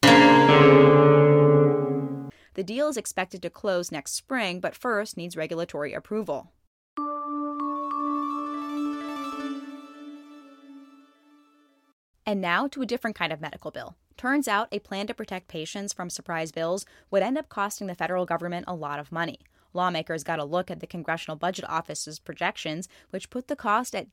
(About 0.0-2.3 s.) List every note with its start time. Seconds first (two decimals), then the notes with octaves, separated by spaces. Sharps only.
0.03 C#3 A#3 D4 C5 G#6
0.49 D3 C4 C#4 G#4